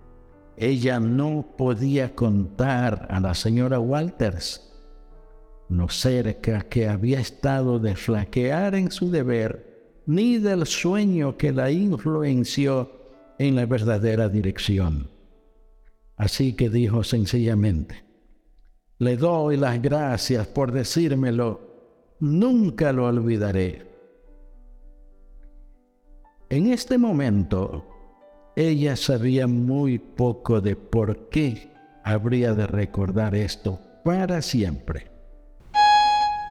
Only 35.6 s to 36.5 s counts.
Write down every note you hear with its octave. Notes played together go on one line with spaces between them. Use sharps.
G#5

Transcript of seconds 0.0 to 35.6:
Ella no podía contar a la señora Walters no cerca que había estado de flaquear en su deber, ni del sueño que la influenció en la verdadera dirección. Así que dijo sencillamente, le doy las gracias por decírmelo, nunca lo olvidaré. En este momento, ella sabía muy poco de por qué habría de recordar esto para siempre.